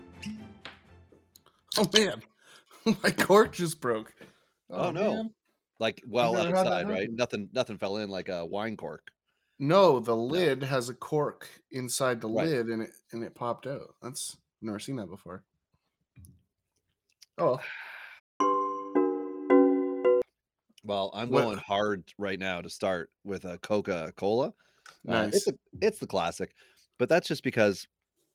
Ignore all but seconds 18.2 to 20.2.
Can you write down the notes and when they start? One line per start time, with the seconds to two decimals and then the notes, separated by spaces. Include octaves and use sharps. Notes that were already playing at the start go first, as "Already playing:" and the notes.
18.40 D4 G4 B4 C6
18.95 D4 F#4 A#4
19.50 C#4 F#4 B4
20.04 F#4 B4